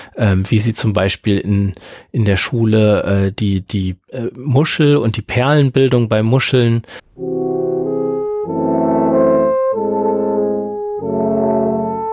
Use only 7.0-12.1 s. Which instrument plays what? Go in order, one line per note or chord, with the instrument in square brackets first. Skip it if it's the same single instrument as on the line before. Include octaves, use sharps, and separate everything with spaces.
[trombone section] C3 E3 C4 F#4
G#4
F#2 E3 A3 C4 A4
C5
A2 G#3 C4 A4
G#4
F#2 C#3 F#3 A3 A4
A4